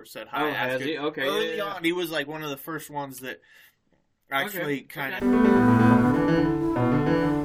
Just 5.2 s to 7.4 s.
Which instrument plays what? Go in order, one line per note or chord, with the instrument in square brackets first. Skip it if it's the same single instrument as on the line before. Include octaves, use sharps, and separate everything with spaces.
[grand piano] G3 [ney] B3
[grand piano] A3
G3
A2
A2
A2
B2
D3
[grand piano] E3 [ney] D4
[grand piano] E3
[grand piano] D3 [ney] E4
[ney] E4
[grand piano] B2
[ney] B3
[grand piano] D3
[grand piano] E3 [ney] D4
[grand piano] D3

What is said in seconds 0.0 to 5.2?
said hi. Oh, has he? Okay, Early yeah, yeah, on, he was like one of the first ones that actually Okay, kind of.